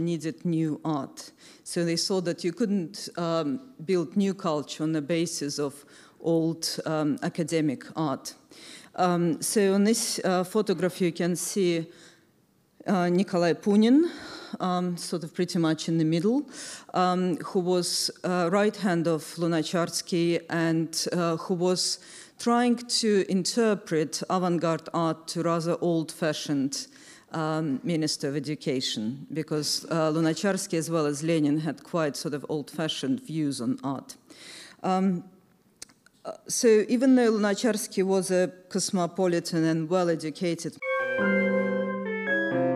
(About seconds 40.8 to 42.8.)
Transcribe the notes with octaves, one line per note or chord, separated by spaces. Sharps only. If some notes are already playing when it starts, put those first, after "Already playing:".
C5 C#6
B2 G5
G3 C6 F6
A4
C#3 E4 G#6
C3 F3